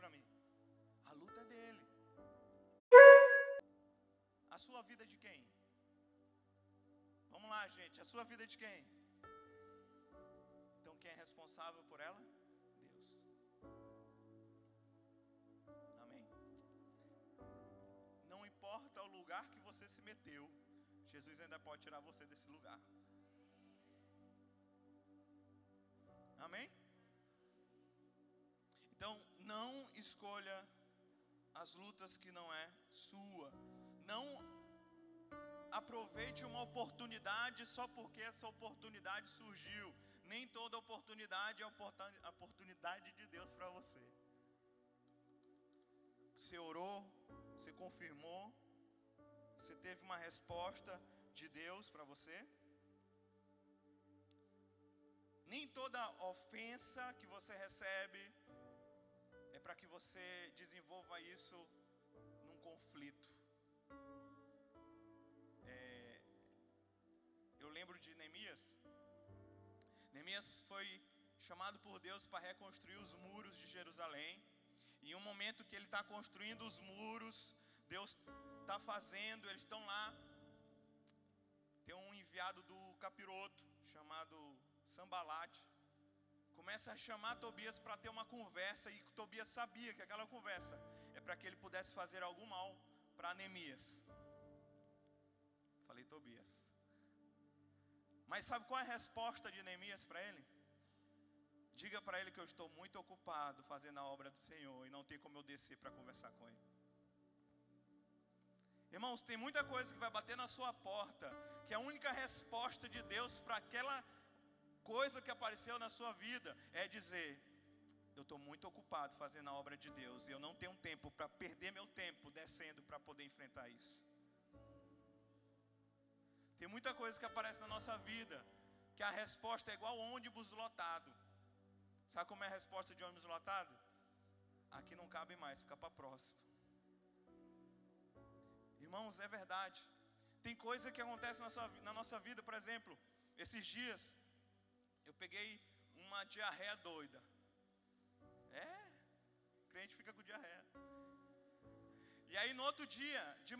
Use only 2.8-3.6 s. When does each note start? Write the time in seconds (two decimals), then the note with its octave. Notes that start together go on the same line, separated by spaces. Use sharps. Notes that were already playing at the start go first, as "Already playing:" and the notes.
2.92 B4
2.98 C#5